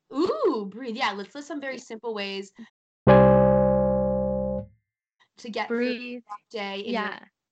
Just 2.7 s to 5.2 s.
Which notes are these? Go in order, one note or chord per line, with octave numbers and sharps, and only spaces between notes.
C2 G3 C5 D5 G#5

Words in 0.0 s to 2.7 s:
Ooh, breathe. Yeah, let's list some very simple ways